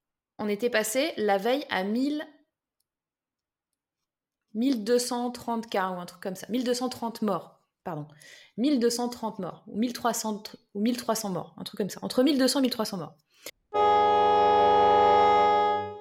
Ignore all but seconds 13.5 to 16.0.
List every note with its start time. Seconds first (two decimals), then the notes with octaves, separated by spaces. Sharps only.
13.75 G2 G#4